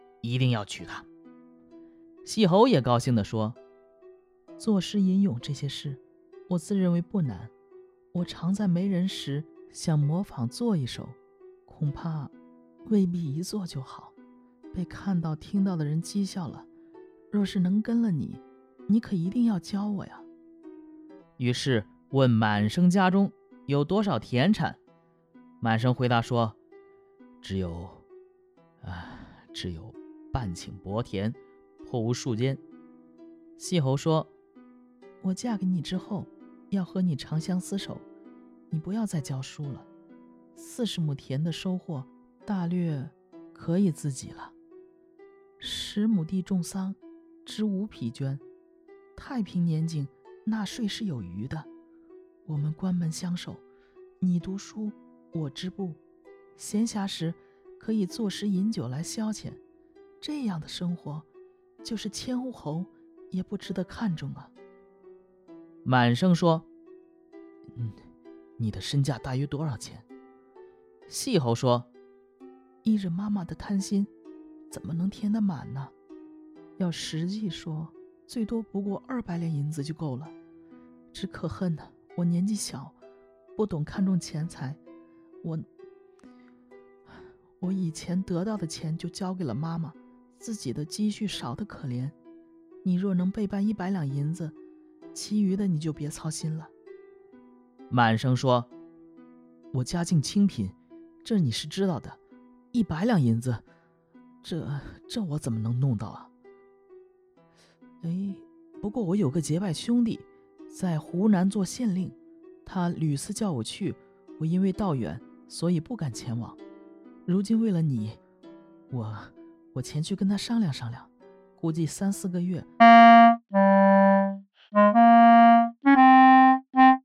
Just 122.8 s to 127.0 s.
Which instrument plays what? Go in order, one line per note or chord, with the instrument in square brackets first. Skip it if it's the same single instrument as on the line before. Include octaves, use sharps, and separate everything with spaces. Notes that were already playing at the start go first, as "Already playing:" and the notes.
Already playing: [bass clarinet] A#3
G3
G#3
A#3
C#4
C4
C4